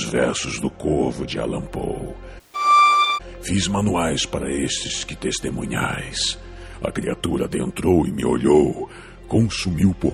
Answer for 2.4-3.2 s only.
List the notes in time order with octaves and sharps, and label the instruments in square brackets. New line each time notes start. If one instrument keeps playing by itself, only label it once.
[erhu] D6